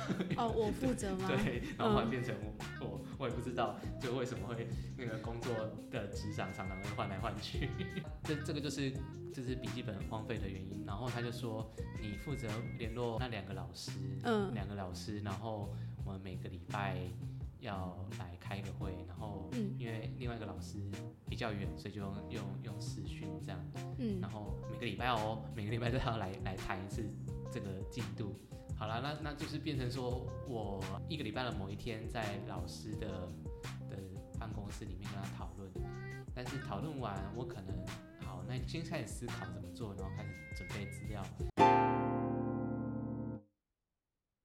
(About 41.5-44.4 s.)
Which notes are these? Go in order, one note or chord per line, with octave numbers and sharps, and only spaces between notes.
D2 A#2 C4 F4 G4 A5